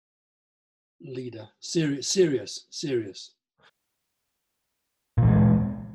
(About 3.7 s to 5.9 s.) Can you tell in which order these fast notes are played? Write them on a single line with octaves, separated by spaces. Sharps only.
A#2 E3 G#3